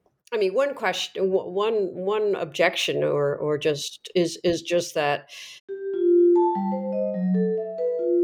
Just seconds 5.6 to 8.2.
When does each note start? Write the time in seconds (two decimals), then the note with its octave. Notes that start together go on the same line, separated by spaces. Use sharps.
5.69 G4
5.94 F4
6.36 A5
6.55 G3
6.72 C5
6.93 D#5
7.14 F#3
7.34 A4
7.58 E5
7.78 B4
7.99 F4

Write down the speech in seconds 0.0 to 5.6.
I mean, one question, one one objection, or or just is is just that.